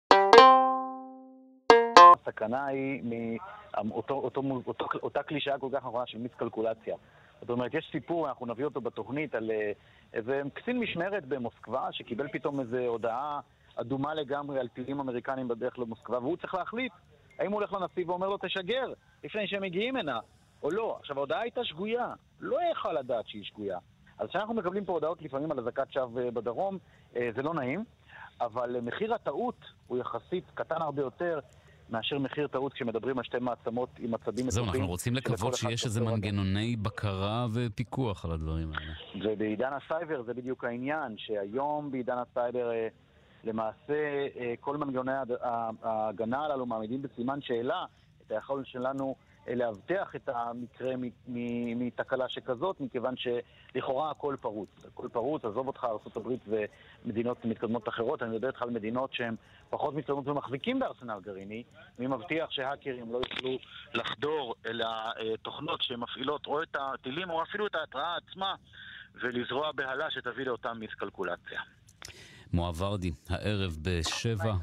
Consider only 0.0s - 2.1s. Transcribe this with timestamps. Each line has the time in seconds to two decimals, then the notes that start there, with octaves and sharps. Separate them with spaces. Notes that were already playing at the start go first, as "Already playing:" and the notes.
0.11 G3
0.33 A#3
0.38 C4
1.70 A#3
1.97 F3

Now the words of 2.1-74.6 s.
הסכנה היא מאותה קלישאה כל כך נכונה של מיסקלקולציה. זאת אומרת, יש סיפור, אנחנו נביא אותו בתוכנית, על אה, איזה קצין משמרת במוסקבה שקיבל פתאום איזו הודעה אדומה לגמרי על טילים אמריקנים בדרך למוסקבה, והוא צריך להחליט האם הוא הולך לנשיא ואומר לו תשגר לפני שהם מגיעים הנה, או לא. עכשיו, ההודעה הייתה שגויה, לא יכל לדעת שהיא שגויה. אז כשאנחנו מקבלים פה הודעות לפעמים על אזעקת שווא אה, בדרום, אה, זה לא נעים. אבל מחיר הטעות הוא יחסית קטן הרבה יותר מאשר מחיר טעות כשמדברים על שתי מעצמות עם מצבים מטורפים. זהו, אנחנו רוצים לקוות שיש איזה מנגנוני בקרה ופיקוח על הדברים האלה. ובעידן הסייבר זה בדיוק העניין, שהיום בעידן הסייבר אה, למעשה כל מנגנוני ההגנה הללו מעמידים בסימן שאלה את היכולת שלנו לאבטח את המקרה מתקלה שכזאת, מכיוון שלכאורה הכל פרוץ. הכל פרוץ, עזוב אותך ארה"ב ומדינות מתקדמות אחרות, אני מדבר איתך על מדינות שהן פחות מתקדמות ומחזיקים בארסנל גרעיני, מי מבטיח שהאקרים לא יוכלו לחדור אל התוכנות שמפעילות או את הטילים או אפילו את ההתראה עצמה ולזרוע בהלה שתביא לאותה מיסקלקולציה. מואב ורדי, הערב בשבע,